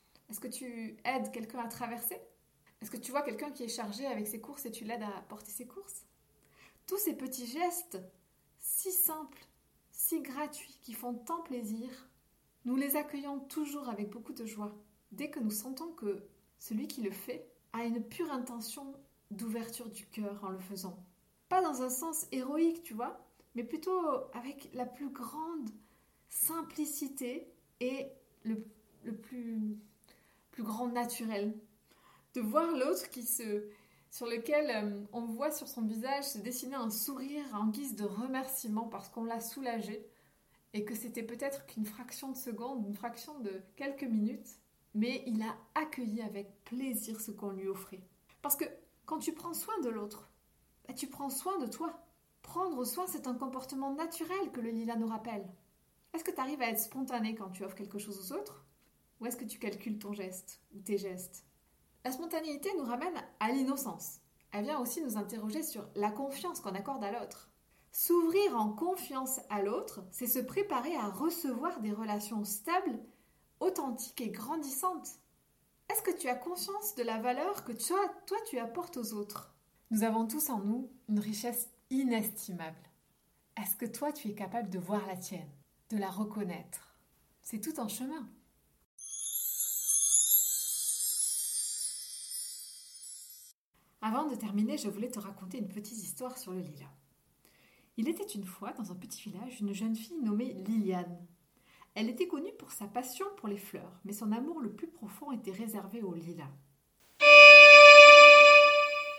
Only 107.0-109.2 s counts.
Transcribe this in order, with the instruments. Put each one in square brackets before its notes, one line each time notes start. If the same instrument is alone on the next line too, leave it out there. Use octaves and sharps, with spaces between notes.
[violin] D5 D#7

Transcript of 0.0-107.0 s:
Est-ce que tu aides quelqu'un à traverser? Est-ce que tu vois quelqu'un qui est chargé avec ses courses et tu l'aides à porter ses courses? Tous ces petits gestes si simples, si gratuits, qui font tant plaisir, nous les accueillons toujours avec beaucoup de joie, dès que nous sentons que celui qui le fait a une pure intention d'ouverture du cœur en le faisant. Pas dans un sens héroïque, tu vois, mais plutôt avec la plus grande simplicité et le, plus, plus grand naturel. De voir l'autre qui se, sur lequel euh, on voit sur son visage se dessiner un sourire en guise de remerciement parce qu'on l'a soulagé et que c'était peut-être qu'une fraction de seconde, une fraction de quelques minutes, mais il a accueilli avec plaisir ce qu'on lui offrait. Parce que quand tu prends soin de l'autre, bah, tu prends soin de toi. Prendre soin, c'est un comportement naturel que le lila nous rappelle. Est-ce que tu arrives à être spontané quand tu offres quelque chose aux autres? Ou est-ce que tu calcules ton geste ou tes gestes? La spontanéité nous ramène à l'innocence. Elle vient aussi nous interroger sur la confiance qu'on accorde à l'autre. S'ouvrir en confiance à l'autre, c'est se préparer à recevoir des relations stables, authentiques et grandissantes. Est-ce que tu as conscience de la valeur que toi, toi tu apportes aux autres? Nous avons tous en nous une richesse inestimable. Est-ce que toi tu es capable de voir la tienne de la reconnaître? C'est tout un chemin. Avant de terminer, je voulais te raconter une petite histoire sur le lilas. Il était une fois, dans un petit village, une jeune fille nommée Liliane. Elle était connue pour sa passion pour les fleurs, mais son amour le plus profond était réservé aux lilas.